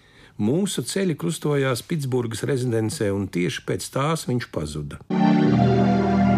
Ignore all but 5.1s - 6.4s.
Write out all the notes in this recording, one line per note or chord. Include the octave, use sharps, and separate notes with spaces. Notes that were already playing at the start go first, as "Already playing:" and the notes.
Already playing: D#3 F#3 A3 D4 G5
E2 B2 G3 F5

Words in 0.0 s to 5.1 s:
Mūsu ceļi krustojās Pitsburgas rezidencē, un tieši pēc tās viņš pazuda